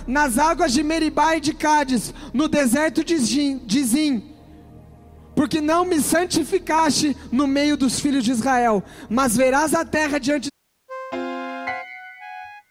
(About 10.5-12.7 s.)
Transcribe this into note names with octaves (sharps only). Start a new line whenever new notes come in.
C5
C4 F4 C5 F5 G#5
F#5 B6 C7
G#5